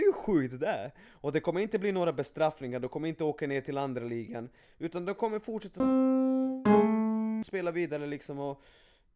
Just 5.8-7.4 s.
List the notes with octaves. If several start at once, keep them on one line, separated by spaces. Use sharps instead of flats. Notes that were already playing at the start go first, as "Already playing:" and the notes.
Already playing: C4
G#3
A3